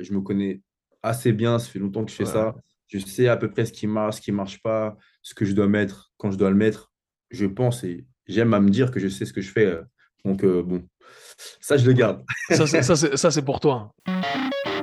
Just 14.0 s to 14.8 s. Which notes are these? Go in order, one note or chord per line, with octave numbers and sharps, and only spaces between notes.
F#3
A4 C#5 F5
C4 D4
C#5
D4 D#4 F4 G4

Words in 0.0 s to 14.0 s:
Je me connais assez bien, ça fait longtemps que je fais ça. Je sais à peu près ce qui marche, ce qui marche pas, ce que je dois mettre, quand je dois le mettre je pense et j'aime à me dire que je sais ce que je fais. Euh, donc, euh, bon, ça, je le garde. ça, c'est pour toi.